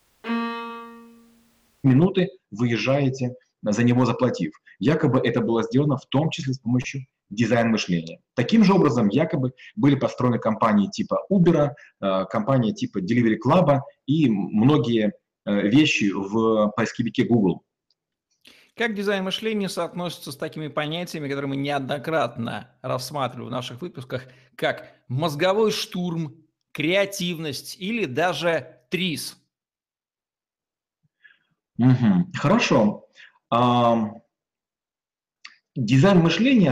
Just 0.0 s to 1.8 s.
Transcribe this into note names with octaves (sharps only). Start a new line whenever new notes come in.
A#3